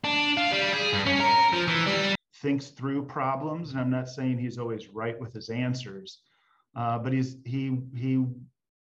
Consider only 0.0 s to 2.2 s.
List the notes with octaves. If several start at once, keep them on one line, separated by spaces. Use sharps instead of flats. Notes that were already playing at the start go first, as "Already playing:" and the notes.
D4
F4
G3
G#4
G2
C#4
A#4
F3
E3
G3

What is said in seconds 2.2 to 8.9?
thinks through problems. And I'm not saying he's always right with his answers, uh, but he's he he